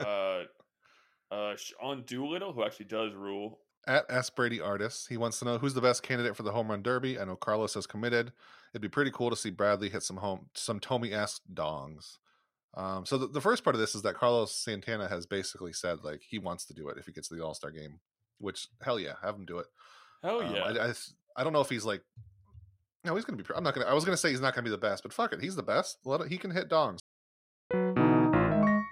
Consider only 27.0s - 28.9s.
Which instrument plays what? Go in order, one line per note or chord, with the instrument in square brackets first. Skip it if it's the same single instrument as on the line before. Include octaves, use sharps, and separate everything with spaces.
[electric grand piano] F#3 B4
[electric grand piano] B2 D3 E3 [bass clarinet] D#4
[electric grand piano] A1 F4
[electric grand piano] D#3 E5 [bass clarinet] G#3
[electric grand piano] C#6 A#6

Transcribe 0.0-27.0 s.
Uh, uh, Sean Doolittle, who actually does rule. at S Brady Artist, he wants to know who's the best candidate for the home run derby. I know Carlos has committed. It'd be pretty cool to see Bradley hit some home some Tommy esque dongs. Um, so the, the first part of this is that Carlos Santana has basically said like he wants to do it if he gets to the All Star game. Which hell yeah, have him do it. Hell Um, yeah! I, I, I don't know if he's like. No, he's gonna be. I'm not gonna. I was gonna say he's not gonna be the best, but fuck it, he's the best. Let it, he can hit dongs.